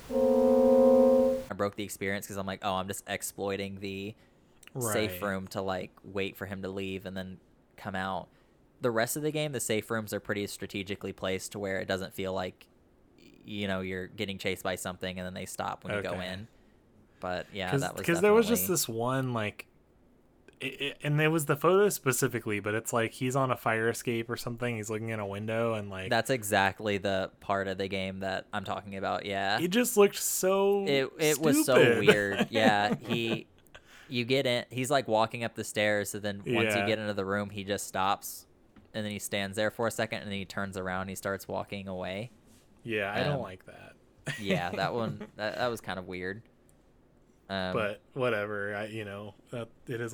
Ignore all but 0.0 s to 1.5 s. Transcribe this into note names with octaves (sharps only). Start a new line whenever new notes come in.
A#3 B3 A4 C5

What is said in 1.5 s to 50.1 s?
of broke the experience because I'm like, oh, I'm just exploiting the safe room to like wait for him to leave and then come out. The rest of the game, the safe rooms are pretty strategically placed to where it doesn't feel like you know you're getting chased by something and then they stop when you go in. But yeah, that was 'cause there was just this one like, it, it, and it was the photo specifically, but it's like he's on a fire escape or something. He's looking in a window and like That's exactly the part of the game that I'm talking about. Yeah. it just looked so. it it was so weird. Yeah, he you get in he's like walking up the stairs so then once you get into the room he just stops and then he stands there for a second and then he turns around and he starts walking away. yeah, I don't um, like that. Yeah, that one that, that was kind of weird. Um but whatever. I you know that it is